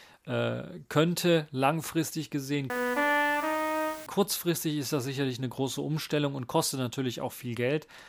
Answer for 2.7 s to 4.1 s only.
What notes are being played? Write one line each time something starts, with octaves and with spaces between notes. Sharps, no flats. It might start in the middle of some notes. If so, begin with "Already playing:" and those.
Already playing: B3
D4
D#4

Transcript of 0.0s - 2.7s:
äh, könnte, langfristig gesehen.